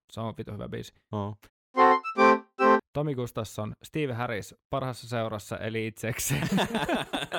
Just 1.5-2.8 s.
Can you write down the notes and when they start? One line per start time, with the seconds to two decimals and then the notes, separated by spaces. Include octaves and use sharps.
1.77 C4 F#4 A4 C6
1.90 C6
2.04 E6
2.18 A3 C4 G4 D6
2.59 A3 C4 G4 E6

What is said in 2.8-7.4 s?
Tomi Gustafsson, Steve Harris, parhaassa seurassa eli itsekseen.